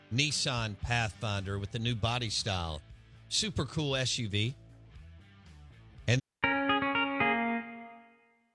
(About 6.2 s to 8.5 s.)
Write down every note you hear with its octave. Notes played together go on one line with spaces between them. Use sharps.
C#4 A#4
G#4
C#4
A#4
A#3 G#4